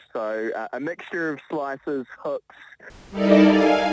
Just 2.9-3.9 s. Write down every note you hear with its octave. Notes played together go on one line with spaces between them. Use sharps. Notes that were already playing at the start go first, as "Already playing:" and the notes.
G3 D#4 E4 A4 A#4 D5
F5 G#5